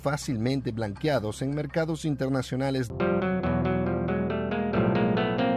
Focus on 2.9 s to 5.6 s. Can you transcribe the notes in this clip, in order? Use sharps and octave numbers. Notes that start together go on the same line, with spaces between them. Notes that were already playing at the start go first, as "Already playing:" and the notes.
Already playing: G1 F2 C3
F3 G3
F#3
E2 B2 F#3
F#3
F3 G3
F#3 G#3
G3 A3
G#3 A#3
B1 A2 F3 G3 A3
G#3 A#3
A3 B3
A#3 C4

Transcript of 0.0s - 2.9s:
fácilmente blanqueados en mercados internacionales